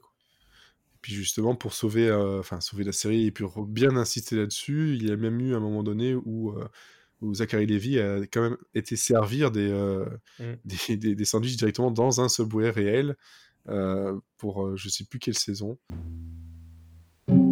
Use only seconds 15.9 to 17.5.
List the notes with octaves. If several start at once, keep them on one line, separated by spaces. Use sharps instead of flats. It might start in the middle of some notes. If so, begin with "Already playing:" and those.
Already playing: E2
C3 F#3 C4